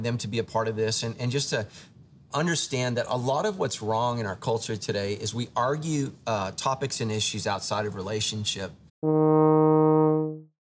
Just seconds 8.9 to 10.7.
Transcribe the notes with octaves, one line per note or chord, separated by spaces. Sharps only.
D#3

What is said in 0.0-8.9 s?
them to be a part of this, and and just to understand that a lot of what's wrong in our culture today is we argue uh, topics and issues outside of relationship,